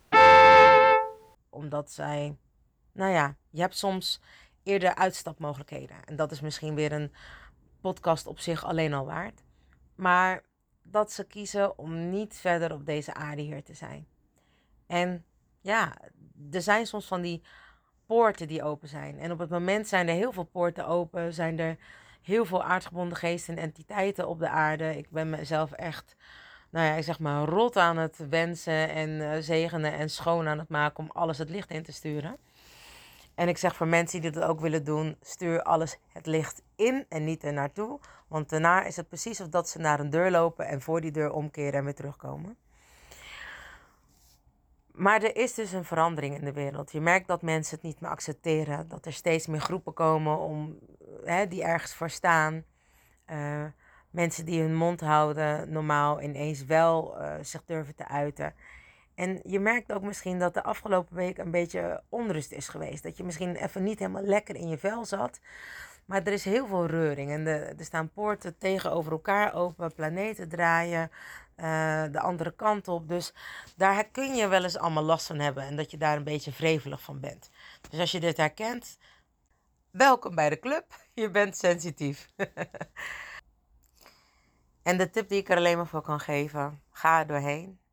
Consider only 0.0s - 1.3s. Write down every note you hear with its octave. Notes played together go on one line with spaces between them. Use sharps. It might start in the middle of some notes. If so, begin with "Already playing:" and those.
A4 C5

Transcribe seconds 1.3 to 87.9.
Omdat zij, nou ja, je hebt soms eerder uitstapmogelijkheden. En dat is misschien weer een podcast op zich alleen al waard. Maar dat ze kiezen om niet verder op deze aarde hier te zijn. En ja, er zijn soms van die poorten die open zijn. En op het moment zijn er heel veel poorten open, zijn er heel veel aardgebonden geesten en entiteiten op de aarde. Ik ben mezelf echt nou ja, ik zeg maar, rot aan het wensen en uh, zegenen en schoon aan het maken om alles het licht in te sturen. En ik zeg voor mensen die dat ook willen doen, stuur alles het licht in en niet er naartoe. Want daarna is het precies of dat ze naar een deur lopen en voor die deur omkeren en weer terugkomen. Maar er is dus een verandering in de wereld. Je merkt dat mensen het niet meer accepteren. Dat er steeds meer groepen komen om, hè, die ergens voor staan. Uh, mensen die hun mond houden, normaal ineens wel uh, zich durven te uiten. En je merkt ook misschien dat de afgelopen week een beetje onrust is geweest. Dat je misschien even niet helemaal lekker in je vel zat. Maar er is heel veel reuring. En de, er staan poorten tegenover elkaar open, planeten draaien, uh, de andere kant op. Dus daar kun je wel eens allemaal last van hebben. En dat je daar een beetje vrevelig van bent. Dus als je dit herkent, welkom bij de club. Je bent sensitief. en de tip die ik er alleen maar voor kan geven: ga er doorheen.